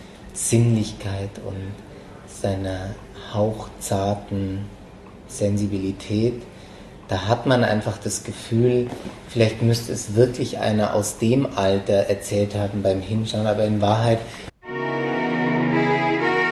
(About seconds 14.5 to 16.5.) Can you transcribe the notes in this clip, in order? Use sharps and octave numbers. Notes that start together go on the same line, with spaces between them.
C#3 E3 B3 D#4 F#4 A#4
E4 G#4
F#4 A#4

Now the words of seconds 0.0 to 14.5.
Sinnlichkeit und seiner hauchzarten Sensibilität, da hat man einfach das Gefühl, vielleicht müsste es wirklich einer aus dem Alter erzählt haben beim Hinschauen, aber in Wahrheit